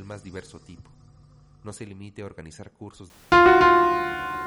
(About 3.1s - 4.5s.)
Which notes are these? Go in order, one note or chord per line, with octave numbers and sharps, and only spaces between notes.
F4
F#4
F4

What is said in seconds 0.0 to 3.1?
más diverso tipo no se limite a organizar cursos